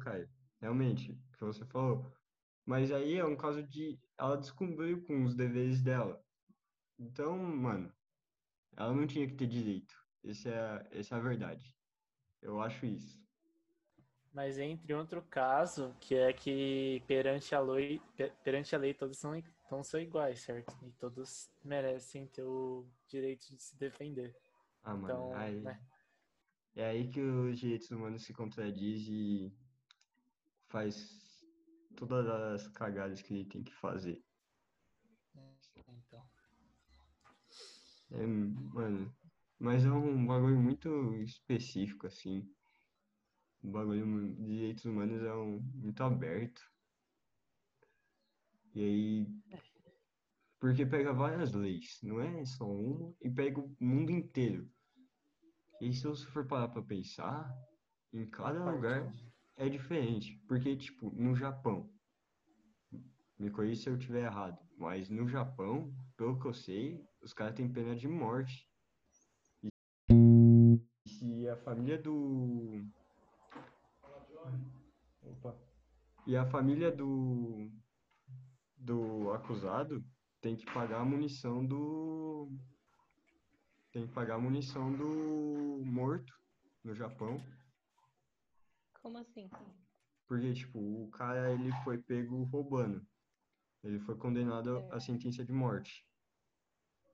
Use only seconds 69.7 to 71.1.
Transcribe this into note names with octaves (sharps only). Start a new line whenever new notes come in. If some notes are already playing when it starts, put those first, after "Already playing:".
A#2